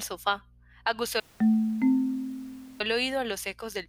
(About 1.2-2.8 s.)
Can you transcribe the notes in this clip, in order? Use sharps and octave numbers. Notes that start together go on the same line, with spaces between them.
A3
C4